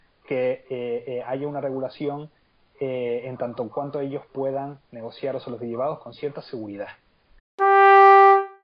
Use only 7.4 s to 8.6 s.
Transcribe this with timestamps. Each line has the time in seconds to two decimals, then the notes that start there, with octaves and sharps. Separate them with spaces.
7.61 G4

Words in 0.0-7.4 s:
que haya una regulación eh, en tanto en cuanto ellos puedan negociar los derivados con cierta seguridad.